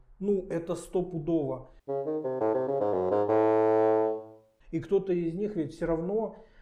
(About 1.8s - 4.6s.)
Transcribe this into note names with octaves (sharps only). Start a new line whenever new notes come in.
C#3
D#3
C3
A2
C3
C#3
G#2
F#2
G#2
A2